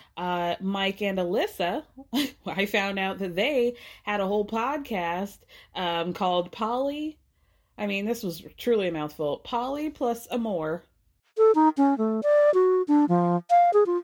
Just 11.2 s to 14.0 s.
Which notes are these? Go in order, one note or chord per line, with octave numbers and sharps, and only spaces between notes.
A4
D#4
C#4
A3
D5
F#4
D4
F3
F5
G#4
F4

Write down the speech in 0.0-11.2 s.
uh, Mike and Alyssa, I found out that they had a whole podcast um, called Poly. I mean, this was truly a mouthful. Poly plus Amor